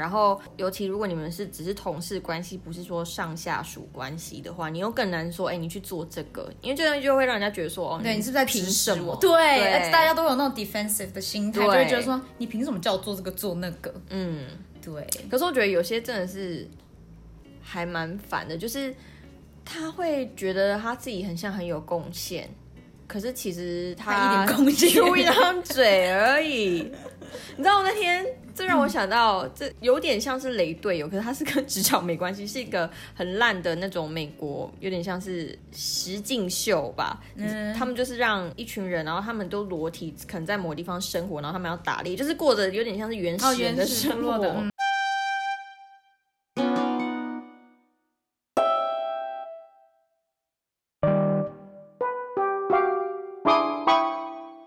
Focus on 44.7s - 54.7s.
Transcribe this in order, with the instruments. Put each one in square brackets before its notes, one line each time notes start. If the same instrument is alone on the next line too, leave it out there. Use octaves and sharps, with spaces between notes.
[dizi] G5
[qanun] B3 C#4 D4 F4
D#4 D5 F5
F#5
[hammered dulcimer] E5 G5
[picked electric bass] D#3 G3 [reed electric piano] D5
[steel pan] B4
G4
F#4 G4 F5 D6
D4 E4 G#4 C6 D6 D#6
E4 G5 B5 C#6 D#6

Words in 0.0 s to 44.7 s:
然后，尤其如果你们是只是同事关系，不是说上下属关系的话，你又更难说，哎，你去做这个，因为这样就会让人家觉得说，哦，对你是不是在凭什么？对，大家都有那种 defensive 的心态，就会觉得说，你凭什么叫我做这个做那个？嗯，对。可是我觉得有些真的是还蛮烦的，就是他会觉得他自己很像很有贡献。可是其实他出一张嘴而已，你知道那天这让我想到，这有点像是雷队友，可是他是跟职场没关系，是一个很烂的那种美国，有点像是实境秀吧。嗯，他们就是让一群人，然后他们都裸体，可能在某个地方生活，然后他们要打猎，就是过着有点像是原始人的生活。